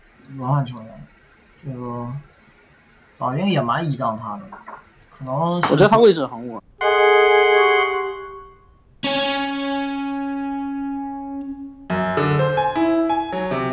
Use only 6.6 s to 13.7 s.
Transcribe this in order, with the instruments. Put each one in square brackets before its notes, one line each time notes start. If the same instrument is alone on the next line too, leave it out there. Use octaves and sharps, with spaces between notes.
[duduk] G#4 [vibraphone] A4 D#5 G#5 [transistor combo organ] F#5 C6
[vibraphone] G4 C#6
[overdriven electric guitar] C#4 C#5
[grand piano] F#2
D3
C5
G#5
E4
G#5
F#3
C3